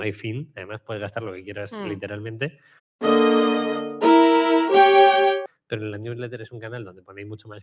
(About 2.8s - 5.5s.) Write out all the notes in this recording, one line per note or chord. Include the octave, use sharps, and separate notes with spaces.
D3 A#3 D#5
E4 A#4
G4 C#5 G5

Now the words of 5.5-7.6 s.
Pero la newsletter es un canal donde ponéis mucho más